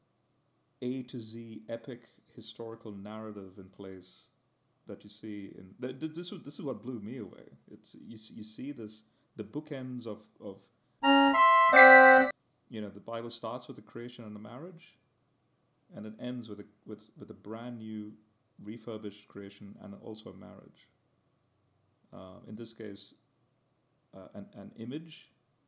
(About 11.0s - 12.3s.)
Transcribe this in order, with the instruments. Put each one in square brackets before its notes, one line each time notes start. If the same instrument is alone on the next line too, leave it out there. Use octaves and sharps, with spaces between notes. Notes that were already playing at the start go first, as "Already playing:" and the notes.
[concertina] C#4 A#5
E5 C6
[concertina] C4 C5 F#5 [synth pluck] D5 B6